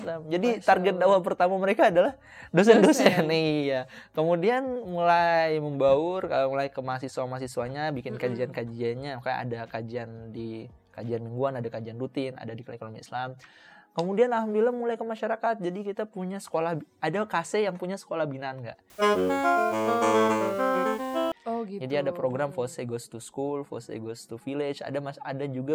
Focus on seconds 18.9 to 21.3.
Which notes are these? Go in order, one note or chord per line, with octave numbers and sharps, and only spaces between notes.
G#3
F#2
C#4
F4
A3
A2
A#3
A2
A3
A2
G3
C4
F#3
A3
C4
E4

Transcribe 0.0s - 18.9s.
Islam jadi Masya target dakwah pertama mereka adalah dosen-dosen Dosen. iya kemudian mulai membaur eh, mulai ke mahasiswa-mahasiswanya bikin kajian-kajiannya kayak ada kajian di kajian mingguan ada kajian rutin ada di ekonomi Islam Kemudian alhamdulillah mulai ke masyarakat. Jadi kita punya sekolah ada KC yang punya sekolah binaan nggak?